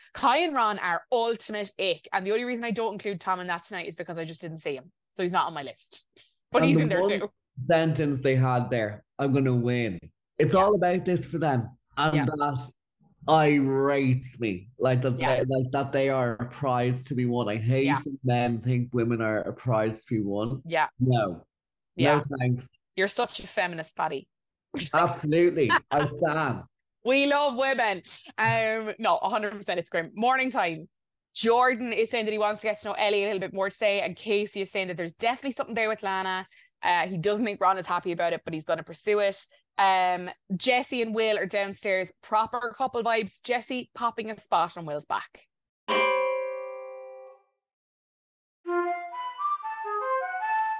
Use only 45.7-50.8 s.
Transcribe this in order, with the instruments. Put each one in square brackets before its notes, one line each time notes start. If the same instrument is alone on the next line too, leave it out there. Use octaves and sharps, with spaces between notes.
[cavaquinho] G4 C5 C#5 B5
[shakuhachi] F4
F5
B5
D6
A5
G#4
C5
F#5
A5